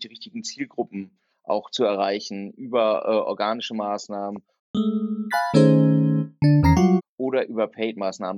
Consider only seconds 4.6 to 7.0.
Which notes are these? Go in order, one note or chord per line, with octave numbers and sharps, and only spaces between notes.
G#3 A3
F5 G#5 B5 F#6 A6 B6
D#3 A3 C#4 D#4 G#4 C5
D3 D4
E2 D#3 C#4 A#5 A#6 C7
F#3 G3 F4 F#4 F#5